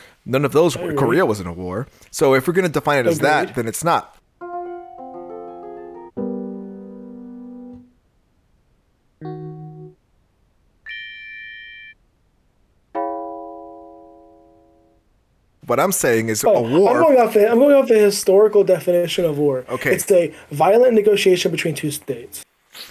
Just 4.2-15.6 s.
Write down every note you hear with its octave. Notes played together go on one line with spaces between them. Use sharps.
F4
F4
F#5
C4
F3
A4
G#5
G#4
A5
A#4
G3 B3 A#4
D#3 F#4
A6 A#6 D7 G7
E4 G#4 C#5 F5 G5 B5